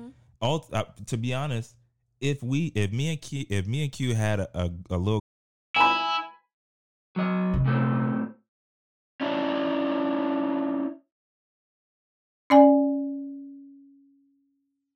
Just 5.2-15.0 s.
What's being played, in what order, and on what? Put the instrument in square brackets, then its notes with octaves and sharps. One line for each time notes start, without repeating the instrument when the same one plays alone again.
[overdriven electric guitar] E4 [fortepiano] G#5 B5
[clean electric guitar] F#3 D#5
[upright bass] C3
[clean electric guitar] A#2 A3 C4
[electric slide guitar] C#4 D4 E4
[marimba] C#4 D5 G#5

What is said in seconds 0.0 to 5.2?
Mm-hmm. All uh, to be honest, if we if me and Q if me and Q had a, a, a little